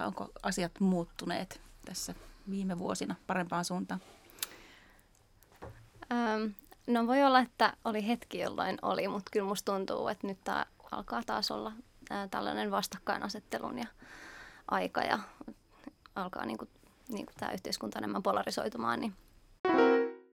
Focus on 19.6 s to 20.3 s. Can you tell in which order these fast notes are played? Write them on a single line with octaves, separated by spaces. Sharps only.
F#4 E4 C4 A#4